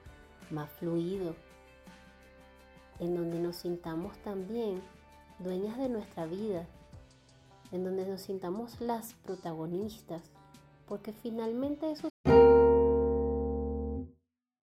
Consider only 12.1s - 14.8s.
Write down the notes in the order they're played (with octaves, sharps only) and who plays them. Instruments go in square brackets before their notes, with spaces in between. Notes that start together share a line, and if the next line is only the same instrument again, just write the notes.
[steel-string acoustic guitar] D2 C4 A#4 A#5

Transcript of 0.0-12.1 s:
más fluido, en donde nos sintamos también dueñas de nuestra vida en donde nos sintamos las protagonistas, porque finalmente eso